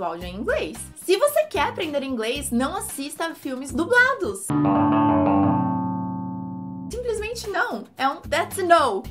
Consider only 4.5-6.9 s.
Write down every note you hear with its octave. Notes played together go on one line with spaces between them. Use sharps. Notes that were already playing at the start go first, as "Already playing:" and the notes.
Already playing: B2 D3 A3 D4
G2
A2
A2
F#2
G2
A2 C3 F#3 C4